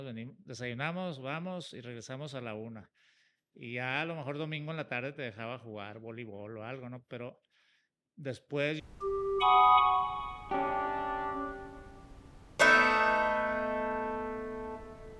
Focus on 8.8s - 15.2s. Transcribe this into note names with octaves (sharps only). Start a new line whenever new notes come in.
G4
F#5 G#5 B5 C#6 D#6
C#4 D4 G4
A3 B3 D#4 E5